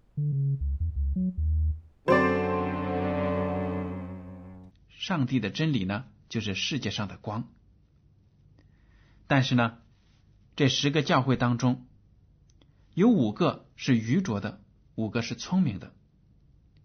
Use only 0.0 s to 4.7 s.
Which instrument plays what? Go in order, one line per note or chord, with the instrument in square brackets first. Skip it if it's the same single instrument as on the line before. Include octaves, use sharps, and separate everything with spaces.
[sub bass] D3
C#3
C#2
E2
C#2
F#3
D#2
[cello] F#2 [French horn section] D3 [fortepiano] F#3 D5 [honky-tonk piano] C4 C5